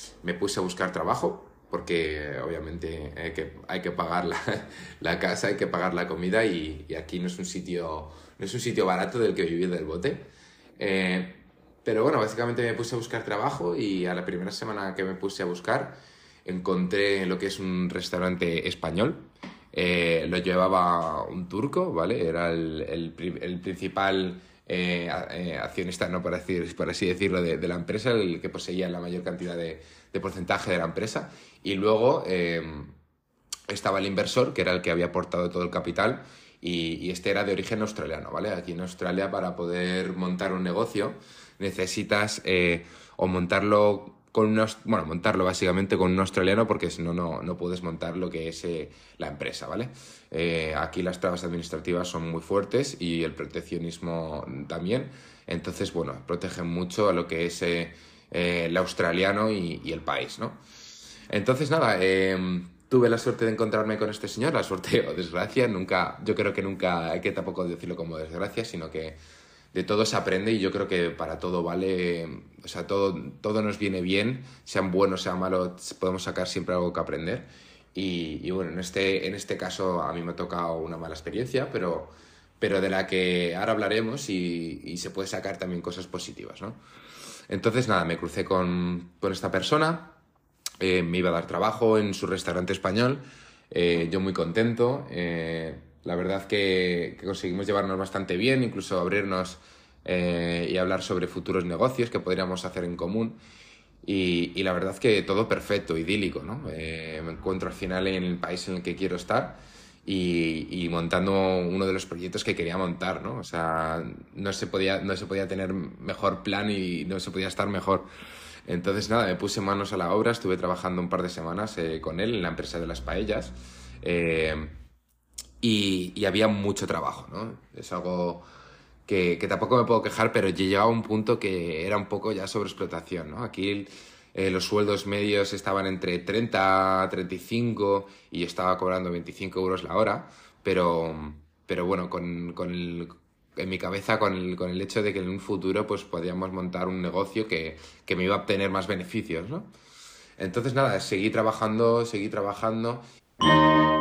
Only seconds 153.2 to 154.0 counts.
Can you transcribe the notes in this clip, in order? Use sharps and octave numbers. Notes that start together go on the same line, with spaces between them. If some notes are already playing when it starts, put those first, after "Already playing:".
D#2 D#4 C6 G7